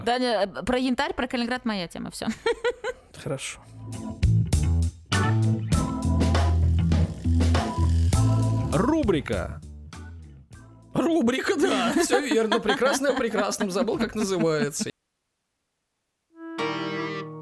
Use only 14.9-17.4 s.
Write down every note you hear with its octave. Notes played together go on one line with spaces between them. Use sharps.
E4
A#2 D#3 G3 A#4 C#6